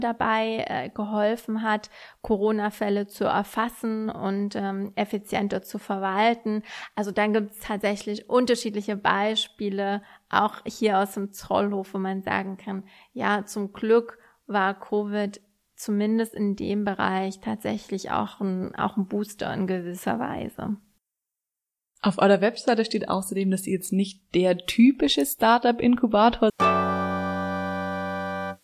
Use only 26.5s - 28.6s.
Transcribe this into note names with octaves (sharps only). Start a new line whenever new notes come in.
F#2 A4 B4 D5 E5 G5 D6